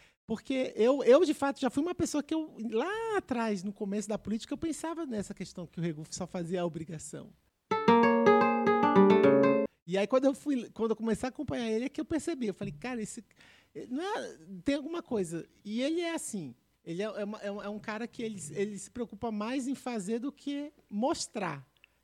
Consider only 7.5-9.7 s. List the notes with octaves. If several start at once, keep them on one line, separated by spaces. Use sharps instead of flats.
A4
A#3
C#5
G#4
C5
G#4
D4
G3
A3
C#3
C5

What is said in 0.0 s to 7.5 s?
Porque eu, eu, de fato, já fui uma pessoa que eu, lá atrás, no começo da política, eu pensava nessa questão que o Reguf só fazia a obrigação.